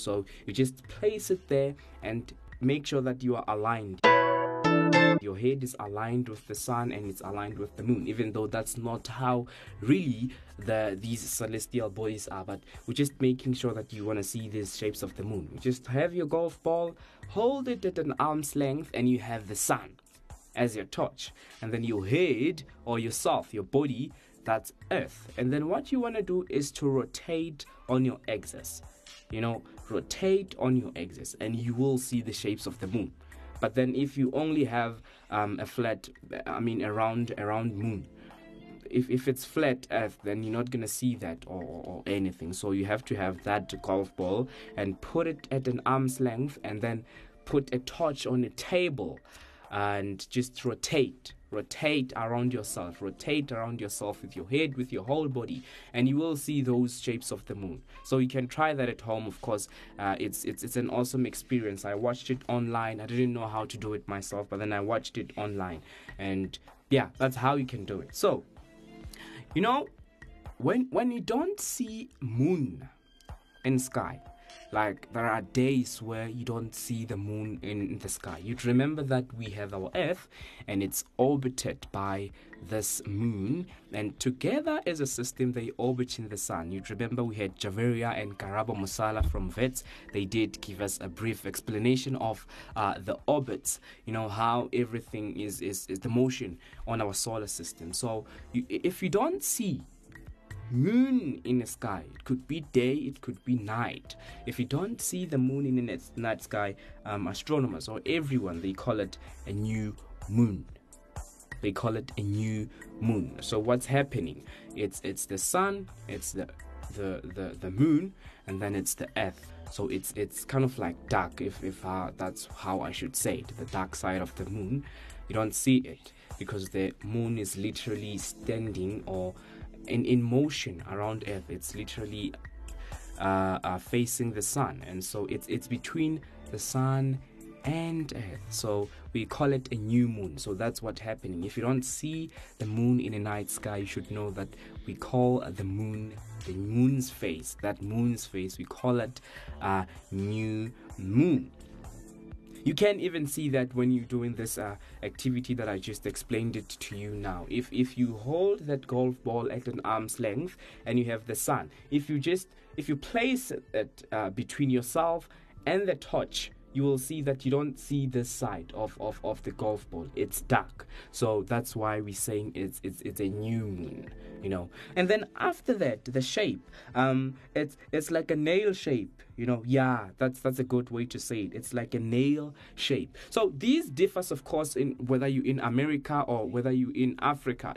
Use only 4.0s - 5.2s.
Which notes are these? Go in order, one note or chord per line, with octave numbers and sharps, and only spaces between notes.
B2 E4 B4 C#5
E3 D4 A4
A4 C5 A5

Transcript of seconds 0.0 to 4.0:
So you just place it there and make sure that you are aligned.